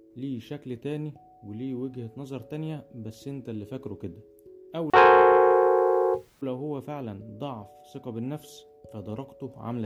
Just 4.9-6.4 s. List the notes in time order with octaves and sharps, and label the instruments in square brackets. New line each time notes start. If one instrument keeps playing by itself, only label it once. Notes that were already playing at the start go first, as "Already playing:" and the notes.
[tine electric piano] F#4 A4 A#4 C5 G#5